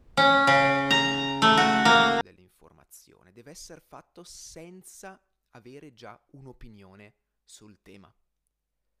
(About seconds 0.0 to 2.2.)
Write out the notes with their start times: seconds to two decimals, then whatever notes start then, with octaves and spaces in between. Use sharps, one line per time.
0.17 C#4
0.47 C#3
0.91 A#5
1.42 A3
1.57 F#4
1.85 A#3